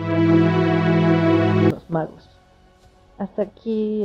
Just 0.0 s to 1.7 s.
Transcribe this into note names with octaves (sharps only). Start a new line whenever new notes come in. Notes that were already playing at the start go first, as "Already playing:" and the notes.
Already playing: G#2 E3 E4
F#4
F#4
E4
G#2 E3 F#4